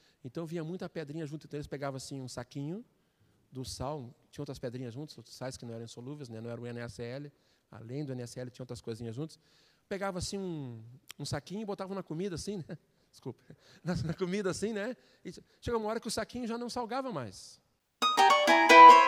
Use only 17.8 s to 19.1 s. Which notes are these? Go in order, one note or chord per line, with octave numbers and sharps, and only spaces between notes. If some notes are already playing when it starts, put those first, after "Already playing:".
D#6
G4 G#5 A#5
D5 C#6
E4 G#5 A#5
E4 B4 G5 B5
C5 C#5 E5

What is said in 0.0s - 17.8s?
então vinha muita pedrinha junto, então eles pegavam assim um saquinho, do sal, tinha outras pedrinhas juntas, outros sais que não eram insolúveis, né? não era o NaCl, além do NaCl tinha outras coisinhas juntas. Pegava assim um, um saquinho e botava na comida assim, né? Desculpa, na, na, comida assim, né? E chegou uma hora que o saquinho já não salgava mais.